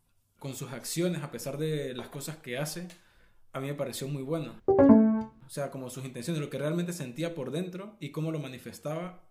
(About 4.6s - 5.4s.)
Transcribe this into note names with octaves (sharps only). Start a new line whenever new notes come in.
G4
C#4
A3